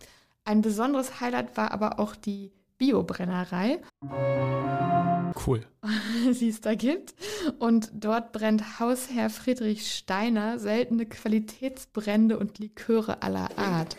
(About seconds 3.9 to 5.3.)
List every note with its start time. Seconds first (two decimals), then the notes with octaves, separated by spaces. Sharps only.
4.02 C#3
4.11 C3 C#5
4.36 C3
4.62 C#3 F4
4.80 F3
4.96 F3